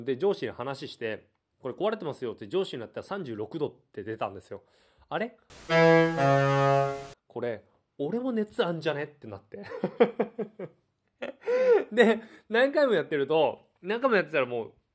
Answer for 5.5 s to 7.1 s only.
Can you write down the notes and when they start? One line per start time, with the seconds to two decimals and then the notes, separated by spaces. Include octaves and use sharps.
5.70 E3
6.18 C#3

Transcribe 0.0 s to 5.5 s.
で、上司に話して、これ壊れてますよって上司になったら36度って出たんですよ。あれ？